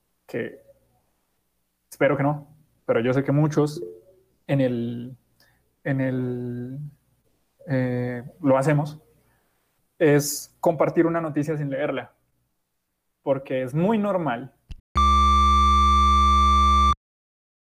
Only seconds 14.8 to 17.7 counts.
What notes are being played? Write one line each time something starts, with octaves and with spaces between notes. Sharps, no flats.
C#2 D6